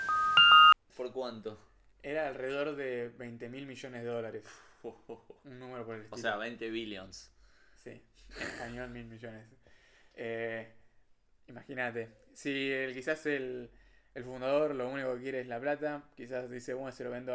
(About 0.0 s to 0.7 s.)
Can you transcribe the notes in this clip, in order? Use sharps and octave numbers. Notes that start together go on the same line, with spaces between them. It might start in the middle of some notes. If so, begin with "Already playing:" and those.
Already playing: G6
D#6
F6 F7
D#6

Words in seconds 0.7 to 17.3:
¿Por cuánto? era alrededor de 20 mil millones de dólares, un número por el O estilo. sea, 20 billions. Sí, español mil millones. Eh, Imagínate, si el, quizás el, el fundador lo único que quiere es la plata, quizás dice, bueno, se lo vendo